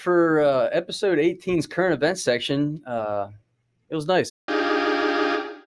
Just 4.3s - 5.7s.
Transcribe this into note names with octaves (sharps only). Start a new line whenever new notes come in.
D4 D#4 F4 G4 G#4